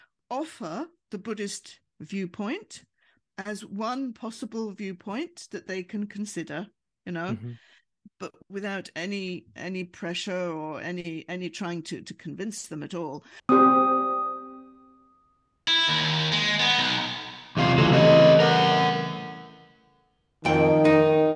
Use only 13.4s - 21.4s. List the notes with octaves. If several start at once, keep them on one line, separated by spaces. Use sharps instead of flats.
C4 G4 D#6
E4
D#2
G#3
B3
B1
E2 C3 F4
C#3 E3 F#3 A3 A4
E3 C4 C#4 G4 D#5
A#4 F#5
F2 D#3 G5
D#4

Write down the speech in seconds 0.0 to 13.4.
offer the Buddhist viewpoint as one possible viewpoint that they can consider, you know, mm-hmm. but without any any pressure or any any trying to to convince them at all.